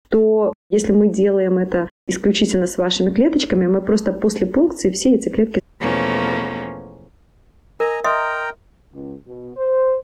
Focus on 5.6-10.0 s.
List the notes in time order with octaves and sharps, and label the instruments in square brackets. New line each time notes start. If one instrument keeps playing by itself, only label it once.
[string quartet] E2 B2 F3 A3 A#3 C#4
[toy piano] A#4 [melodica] D#5 G#5 A#5
[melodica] A#4 G5 A#5 [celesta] D#5 C6 D#6 [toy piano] E5
[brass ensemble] C#2
B2
C5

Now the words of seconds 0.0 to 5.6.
то если мы делаем это исключительно с вашими клеточками, мы просто после пункции все яйцеклетки